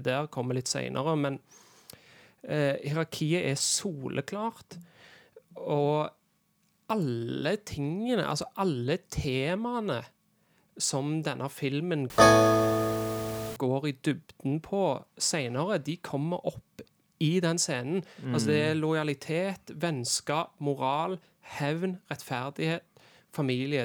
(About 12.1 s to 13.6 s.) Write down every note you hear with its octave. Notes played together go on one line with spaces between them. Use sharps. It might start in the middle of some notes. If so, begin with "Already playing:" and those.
A2 B3 C#5 G#5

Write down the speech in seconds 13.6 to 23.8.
går i dybden på seinere, de kommer opp i den scenen. Altså det er lojalitet, vennskap, moral, hevn, rettferdighet, familie.